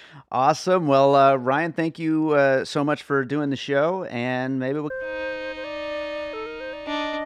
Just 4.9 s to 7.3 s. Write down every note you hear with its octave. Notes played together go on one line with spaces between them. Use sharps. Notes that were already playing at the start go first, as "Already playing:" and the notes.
Already playing: C5
D#4
C5
D5
A4
A#4
C5
D5
D4 D#5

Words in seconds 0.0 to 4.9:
awesome. Well, uh, Ryan, thank you uh, so much for doing the show, and maybe we'll